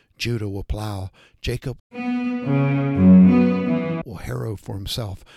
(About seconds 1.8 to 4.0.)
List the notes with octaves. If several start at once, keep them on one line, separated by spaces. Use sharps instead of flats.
B3
C#3
F#2
B3
E3